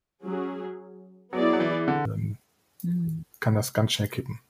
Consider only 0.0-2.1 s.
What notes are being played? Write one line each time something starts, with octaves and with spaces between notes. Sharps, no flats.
F#3 C#4 G#4
F#3 B3 E4 G#4 D5
F#3
E3
D3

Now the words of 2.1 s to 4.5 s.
Dann mhm. kann das ganz schnell kippen.